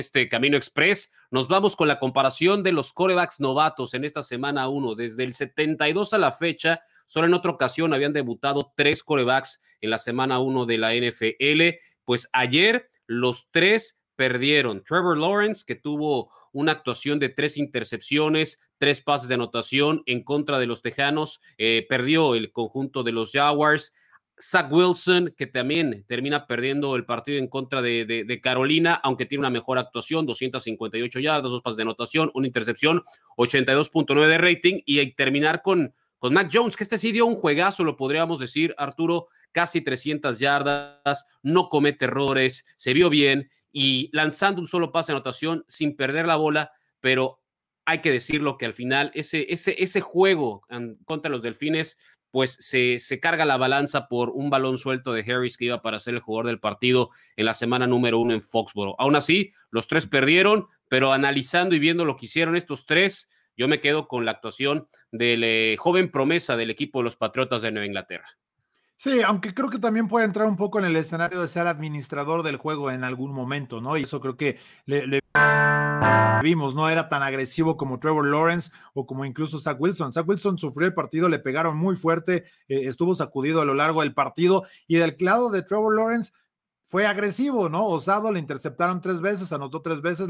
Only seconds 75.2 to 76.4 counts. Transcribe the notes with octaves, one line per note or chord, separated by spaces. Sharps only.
D3 A3 D4
A2 G3 C4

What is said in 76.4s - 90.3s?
vimos, no era tan agresivo como Trevor Lawrence o como incluso Zach Wilson. Zach Wilson sufrió el partido, le pegaron muy fuerte, eh, estuvo sacudido a lo largo del partido y del lado de Trevor Lawrence fue agresivo, ¿no? Osado, le interceptaron tres veces, anotó tres veces,